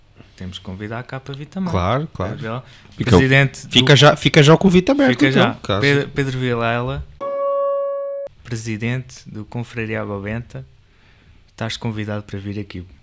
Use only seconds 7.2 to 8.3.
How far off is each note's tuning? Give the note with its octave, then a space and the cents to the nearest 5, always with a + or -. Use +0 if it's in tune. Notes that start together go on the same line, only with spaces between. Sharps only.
C#5 +15